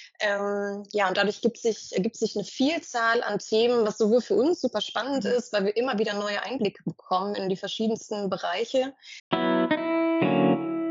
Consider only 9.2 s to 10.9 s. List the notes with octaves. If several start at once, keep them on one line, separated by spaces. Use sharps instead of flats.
F#3 B3 E4
D#4
E4
D3 F#3 A#3 C#4